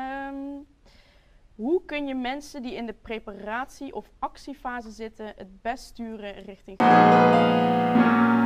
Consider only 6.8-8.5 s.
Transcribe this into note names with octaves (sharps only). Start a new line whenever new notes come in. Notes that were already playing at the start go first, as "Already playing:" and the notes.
Already playing: A#2 F3 G#3 B3 D#4 F#4
G#4
B4
F5
A#2 F#3 A#3 C#4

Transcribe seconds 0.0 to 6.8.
Um, hoe kun je mensen die in de preparatie- of actiefase zitten het best sturen richting